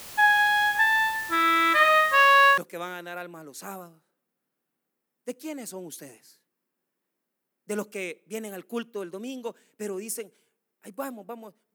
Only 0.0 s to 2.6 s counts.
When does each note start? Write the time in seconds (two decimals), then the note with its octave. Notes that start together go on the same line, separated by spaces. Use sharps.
0.18 G#5
0.79 A5
1.31 E4
1.74 D#5
2.12 C#5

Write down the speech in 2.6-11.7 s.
los que van a ganar almas los sábados. ¿De quiénes son ustedes? De los que vienen al culto el domingo, pero dicen, ay, vamos, vamos,